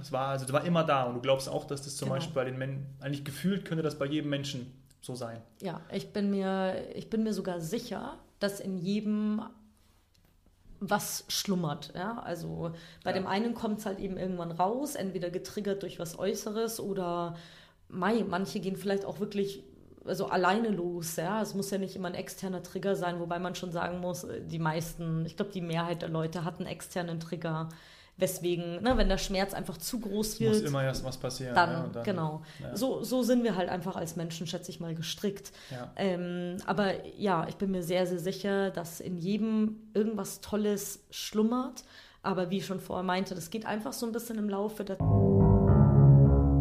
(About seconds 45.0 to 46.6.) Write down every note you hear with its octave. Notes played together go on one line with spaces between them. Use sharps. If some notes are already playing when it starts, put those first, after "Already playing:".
Already playing: G#1 C#4
G2
G#1
C#2
C#3
C#2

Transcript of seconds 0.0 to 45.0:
Es war, also, es war immer da und du glaubst auch, dass das zum Genau. Beispiel bei den Menschen, eigentlich gefühlt könnte das bei jedem Menschen so sein. Ja, ich bin mir, ich bin mir sogar sicher, dass in jedem was schlummert. Ja? Also bei Ja. dem einen kommt es halt eben irgendwann raus, entweder getriggert durch was Äußeres oder mei, manche gehen vielleicht auch wirklich also alleine los. Ja? Es muss ja nicht immer ein externer Trigger sein, wobei man schon sagen muss, äh, die meisten, ich glaube, die Mehrheit der Leute hat einen externen Trigger. Weswegen, ne, wenn der Schmerz einfach zu groß wird, muss immer erst was passieren. dann, ja, dann genau. ja. So, so sind wir halt einfach als Menschen, schätze ich mal, gestrickt. Ja. Ähm, aber ja, ich bin mir sehr, sehr sicher, dass in jedem irgendwas Tolles schlummert. Aber wie ich schon vorher meinte, das geht einfach so ein bisschen im Laufe der